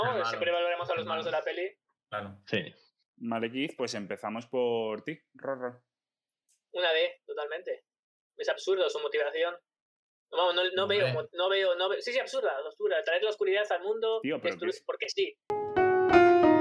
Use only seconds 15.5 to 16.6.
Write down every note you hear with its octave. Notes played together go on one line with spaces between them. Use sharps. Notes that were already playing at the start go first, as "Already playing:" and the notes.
Already playing: G#4
F#4
F#4
F4
D#4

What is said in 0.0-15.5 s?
malo. Siempre valoramos a los malos de la peli. Claro. Sí. Malekith, pues empezamos por ti, Rorro. Una D, totalmente. Es absurdo su motivación. No, vamos, no, veo, no veo, no veo. Sí, sí, absurda, absurda. Traer la oscuridad al mundo, Tío, pero destruir- que es- porque sí.